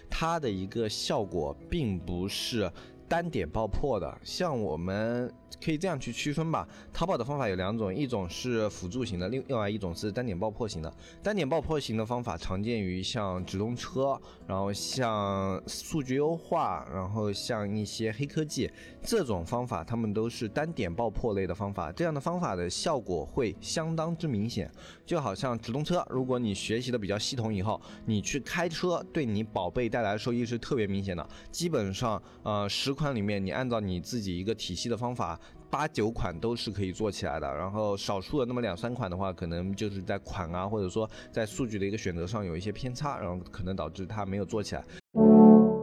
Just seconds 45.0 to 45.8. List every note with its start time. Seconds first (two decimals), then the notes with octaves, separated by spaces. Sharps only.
45.16 D2 D3 F#3 A3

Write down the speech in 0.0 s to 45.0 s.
它的一个效果并不是单点爆破的，像我们。可以这样去区分吧，淘宝的方法有两种，一种是辅助型的，另另外一种是单点爆破型的。单点爆破型的方法常见于像直通车，然后像数据优化，然后像一些黑科技这种方法，他们都是单点爆破类的方法。这样的方法的效果会相当之明显，就好像直通车，如果你学习的比较系统以后，你去开车，对你宝贝带来的收益是特别明显的。基本上，呃，十款里面你按照你自己一个体系的方法。八九款都是可以做起来的，然后少数的那么两三款的话，可能就是在款啊，或者说在数据的一个选择上有一些偏差，然后可能导致它没有做起来。